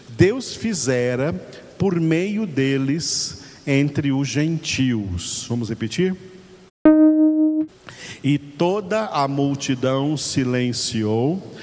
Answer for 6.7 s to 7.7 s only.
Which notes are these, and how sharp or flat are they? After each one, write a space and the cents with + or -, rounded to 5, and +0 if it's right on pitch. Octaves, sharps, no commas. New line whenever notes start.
D#4 -5